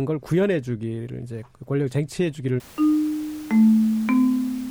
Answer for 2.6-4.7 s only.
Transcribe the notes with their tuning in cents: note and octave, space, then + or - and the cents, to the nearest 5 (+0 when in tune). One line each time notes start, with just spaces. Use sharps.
D#4 -35
A3 -5
C4 -40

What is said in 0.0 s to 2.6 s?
걸 구현해 주기를 이제 그 권력 쟁취해 주기를